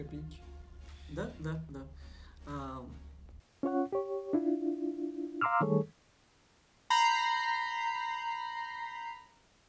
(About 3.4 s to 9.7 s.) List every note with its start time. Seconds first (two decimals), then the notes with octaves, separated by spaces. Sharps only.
3.63 C#4 F4 C#5 F#5
3.92 G4 C#5
4.33 D4 E4 F4
5.41 F5 A#5 C6 D6 E6 F6
5.61 D#3 G3 A3 G#4 A4 C#5
6.90 A#5 B5 G6 C7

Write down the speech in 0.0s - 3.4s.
копейки. Да, да, да. А,